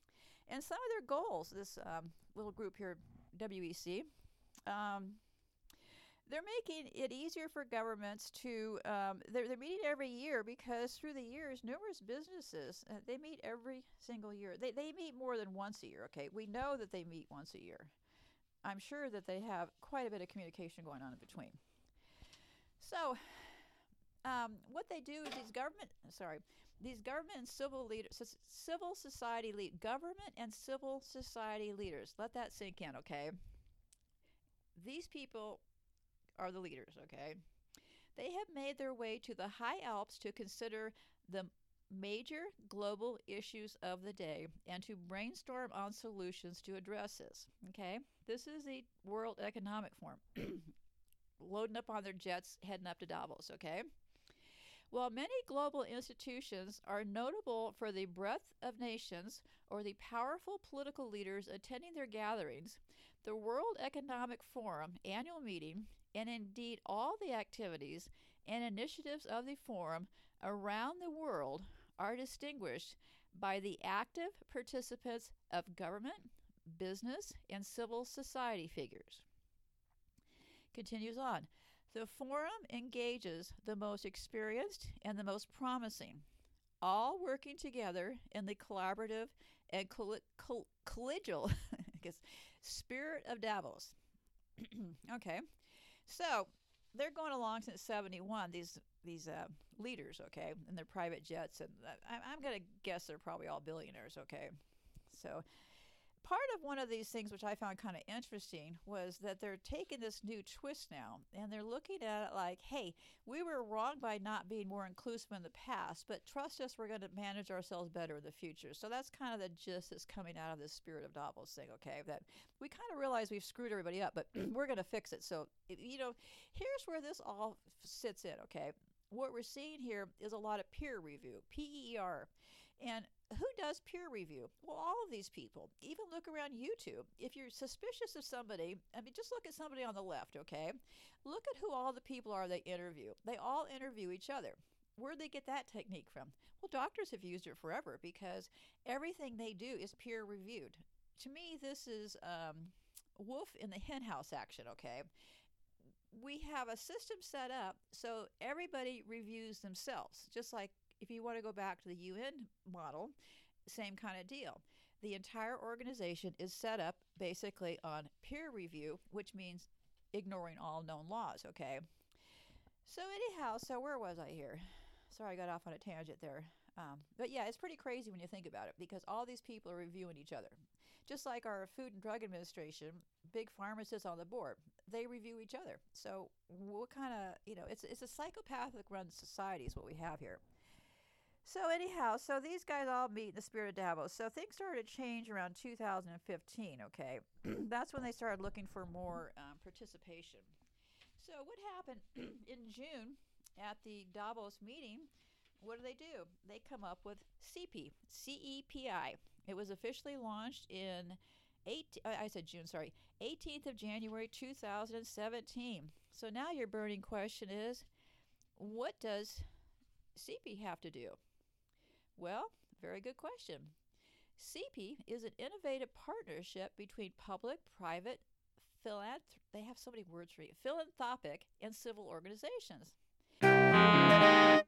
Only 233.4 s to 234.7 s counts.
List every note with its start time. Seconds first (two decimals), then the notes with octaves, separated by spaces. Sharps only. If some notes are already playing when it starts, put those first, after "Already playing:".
233.43 C2 G4
233.74 F2 G#3
233.94 C#3 F3
234.09 E2 D#5
234.21 D#4 G4 D#5